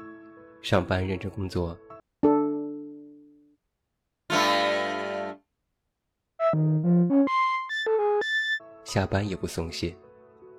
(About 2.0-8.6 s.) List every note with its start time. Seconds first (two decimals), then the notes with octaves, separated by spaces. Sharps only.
2.23 D4 A4
4.30 G2 A3 F4
6.39 E5
6.53 D#3
6.84 F3
7.10 C#4
7.27 C6
7.69 A6
7.87 A4
7.99 G#4
8.21 A6